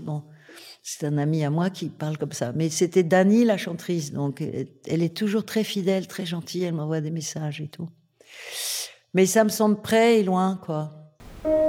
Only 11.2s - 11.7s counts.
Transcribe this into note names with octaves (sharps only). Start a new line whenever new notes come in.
D#4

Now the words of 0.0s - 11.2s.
Bon, c'est un ami à moi qui parle comme ça. Mais c'était Dani la chantrice, donc elle est toujours très fidèle, très gentille. Elle m'envoie des messages et tout. Mais ça me semble près et loin, quoi,